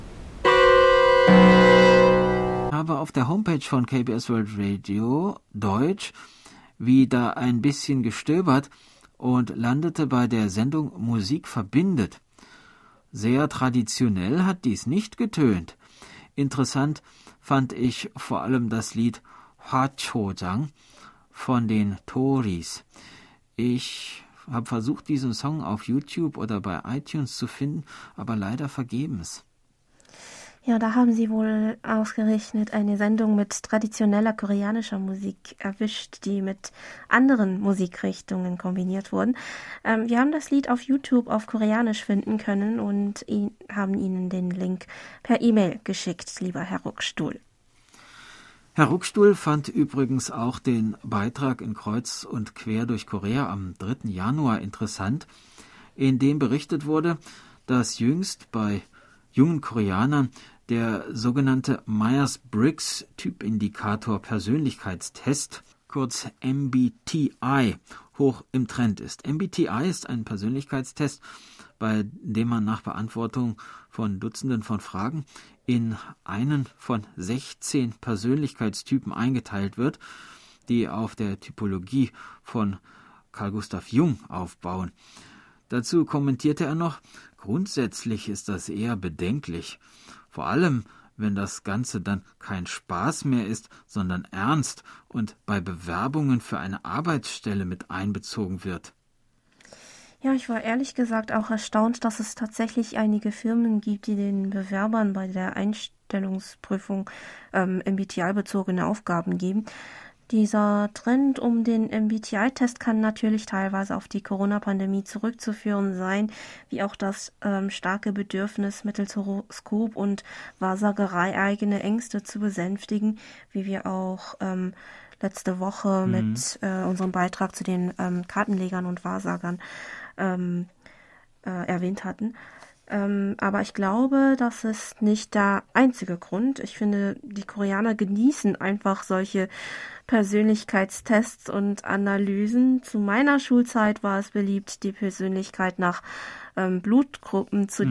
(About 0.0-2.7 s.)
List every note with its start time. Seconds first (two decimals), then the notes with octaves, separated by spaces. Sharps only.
0.45 F#4 B4 C5 C6 D6
1.27 B1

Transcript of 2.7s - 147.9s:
habe auf der Homepage von KBS World Radio Deutsch wieder ein bisschen gestöbert und landete bei der Sendung Musik verbindet. Sehr traditionell hat dies nicht getönt. Interessant fand ich vor allem das Lied Hachojang von den Tories. Ich habe versucht, diesen Song auf YouTube oder bei iTunes zu finden, aber leider vergebens. Ja, da haben Sie wohl ausgerechnet eine Sendung mit traditioneller koreanischer Musik erwischt, die mit anderen Musikrichtungen kombiniert wurden. Ähm, wir haben das Lied auf YouTube auf Koreanisch finden können und ihn, haben Ihnen den Link per E-Mail geschickt, lieber Herr Ruckstuhl. Herr Ruckstuhl fand übrigens auch den Beitrag in Kreuz und Quer durch Korea am 3. Januar interessant, in dem berichtet wurde, dass jüngst bei jungen Koreanern der sogenannte Myers-Briggs Typindikator Persönlichkeitstest, kurz MBTI, hoch im Trend ist. MBTI ist ein Persönlichkeitstest, bei dem man nach Beantwortung von Dutzenden von Fragen in einen von 16 Persönlichkeitstypen eingeteilt wird, die auf der Typologie von Carl Gustav Jung aufbauen. Dazu kommentierte er noch, grundsätzlich ist das eher bedenklich, vor allem wenn das Ganze dann kein Spaß mehr ist, sondern ernst und bei Bewerbungen für eine Arbeitsstelle mit einbezogen wird. Ja, ich war ehrlich gesagt auch erstaunt, dass es tatsächlich einige Firmen gibt, die den Bewerbern bei der Einstellungsprüfung ähm, MBTI-bezogene Aufgaben geben. Dieser Trend um den MBTI-Test kann natürlich teilweise auf die Corona-Pandemie zurückzuführen sein, wie auch das ähm, starke Bedürfnis, mittels Horoskop und Wahrsagerei eigene Ängste zu besänftigen, wie wir auch ähm, letzte Woche mhm. mit äh, unserem Beitrag zu den ähm, Kartenlegern und Wahrsagern ähm, äh, erwähnt hatten. Ähm, aber ich glaube, das ist nicht der einzige Grund. Ich finde, die Koreaner genießen einfach solche Persönlichkeitstests und Analysen. Zu meiner Schulzeit war es beliebt, die Persönlichkeit nach ähm, Blutgruppen zu mhm.